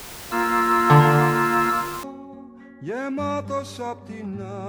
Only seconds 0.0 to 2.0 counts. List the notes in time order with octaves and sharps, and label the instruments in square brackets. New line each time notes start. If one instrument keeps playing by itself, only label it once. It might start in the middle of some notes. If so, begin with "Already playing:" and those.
[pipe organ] A#3 F4 E6
[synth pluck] D3